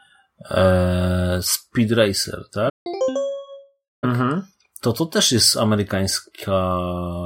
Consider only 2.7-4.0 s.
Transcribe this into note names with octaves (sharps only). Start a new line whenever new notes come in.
F4
G4
C5
C4
C#5